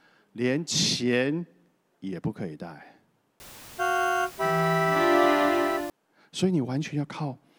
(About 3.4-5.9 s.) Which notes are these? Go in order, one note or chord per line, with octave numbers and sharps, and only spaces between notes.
F#4 F5 G6
E3 G4 E5 B5
D4 F4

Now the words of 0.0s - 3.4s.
连钱也不可以带，